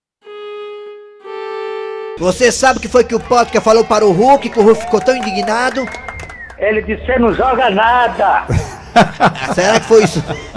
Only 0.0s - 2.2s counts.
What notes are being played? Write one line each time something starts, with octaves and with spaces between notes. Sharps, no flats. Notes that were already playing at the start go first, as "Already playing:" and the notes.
G#4
G4 A4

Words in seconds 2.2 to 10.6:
Você sabe o que foi que o Potkan falou para o Hulk, que o Hulk ficou tão indignado? Ele disse: Você não joga nada. Será que foi isso?